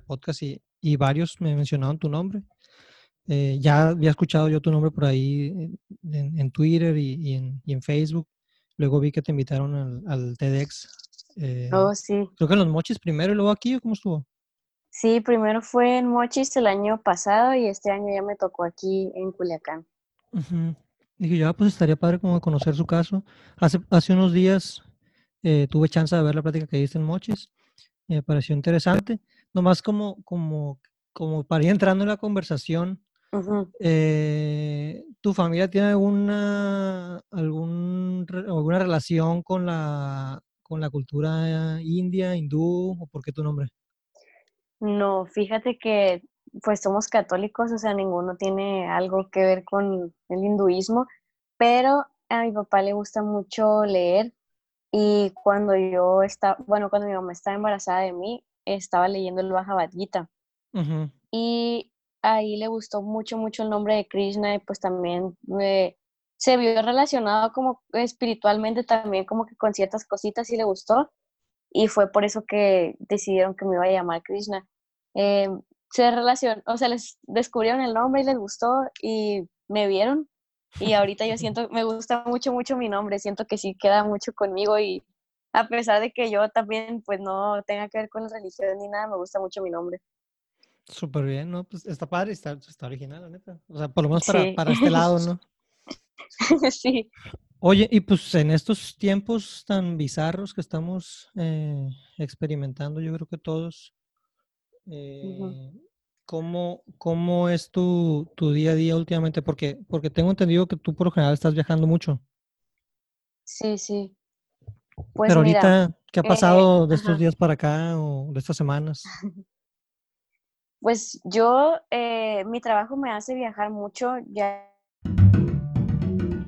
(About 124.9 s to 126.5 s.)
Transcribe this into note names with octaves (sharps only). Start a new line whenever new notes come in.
G2
G2
C#2
D3
A#2
D3
F#2
F2
D4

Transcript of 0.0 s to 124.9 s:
podcast y, y varios me mencionaron tu nombre. Eh, ya había escuchado yo tu nombre por ahí en, en Twitter y, y, en, y, en, Facebook. Luego vi que te invitaron al, al TEDx. Eh, oh, sí. Creo que en los Mochis primero y luego aquí, ¿cómo estuvo? Sí, primero fue en Mochis el año pasado y este año ya me tocó aquí en Culiacán. Uh -huh. Dije yo, ah, pues estaría padre como conocer su caso. Hace, hace unos días eh, tuve chance de ver la plática que diste en Mochis. Me pareció interesante. Nomás como, como, como para ir entrando en la conversación, Uh -huh. eh, ¿tu familia tiene alguna, algún, alguna relación con la, con la cultura india, hindú, o por qué tu nombre? No, fíjate que pues somos católicos, o sea, ninguno tiene algo que ver con el hinduismo, pero a mi papá le gusta mucho leer y cuando yo estaba, bueno, cuando mi mamá estaba embarazada de mí, estaba leyendo el Bhagavad Gita. Uh -huh. Y ahí le gustó mucho, mucho el nombre de Krishna y pues también eh, se vio relacionado como espiritualmente también como que con ciertas cositas y le gustó y fue por eso que decidieron que me iba a llamar Krishna. Eh, se relacionó, o sea, les descubrieron el nombre y les gustó y me vieron y ahorita yo siento, me gusta mucho, mucho mi nombre, siento que sí queda mucho conmigo y a pesar de que yo también pues no tenga que ver con la religión ni nada, me gusta mucho mi nombre. Súper bien, ¿no? Pues está padre, está, está original, la neta. O sea, por lo menos para, sí. para este lado, ¿no? sí. Oye, y pues en estos tiempos tan bizarros que estamos eh, experimentando, yo creo que todos, Eh, ¿cómo, ¿Cómo es tu, tu día a día últimamente? Porque, porque tengo entendido que tú por lo general estás viajando mucho. Sí, sí. Pues Pero mira, ahorita, ¿qué ha eh, pasado de estos ajá. días para acá o de estas semanas? Pues yo, eh, mi trabajo me hace viajar mucho, ya,